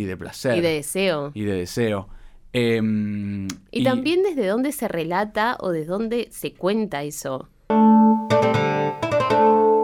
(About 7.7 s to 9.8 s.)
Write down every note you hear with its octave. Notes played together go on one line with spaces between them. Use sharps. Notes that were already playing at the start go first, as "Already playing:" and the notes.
Already playing: A3 D4
A3 D4
G3 C4
D3 G3
E4
D4
C4
A3 D4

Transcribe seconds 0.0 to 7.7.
Y de placer. y de deseo. y de deseo. Em, Y, también desde dónde se relata o desde dónde se cuenta eso,